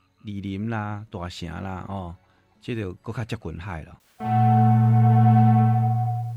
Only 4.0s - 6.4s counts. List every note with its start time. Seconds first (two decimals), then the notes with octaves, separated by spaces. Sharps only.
4.20 A#2 A3 F#5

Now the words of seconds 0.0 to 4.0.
李林啦，大城啦，哦，这就更加接近海了。